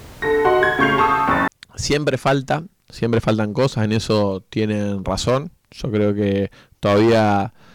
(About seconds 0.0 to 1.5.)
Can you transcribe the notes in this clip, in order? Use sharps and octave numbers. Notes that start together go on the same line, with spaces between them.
D3 A4 A#6
F#4 D#5 F#5 C6
G#6
C#3 A3 C#6 G6 C7 F7
A5 C#6 D#6 E6
F#1 C#6 A6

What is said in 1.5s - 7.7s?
Siempre falta, siempre faltan cosas, en eso tienen razón. Yo creo que todavía